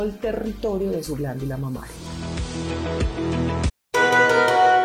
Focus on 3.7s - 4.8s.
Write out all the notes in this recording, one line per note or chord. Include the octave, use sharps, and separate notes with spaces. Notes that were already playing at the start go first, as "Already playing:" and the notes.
E3 G#3 B3 B4
B4
A#4
F#4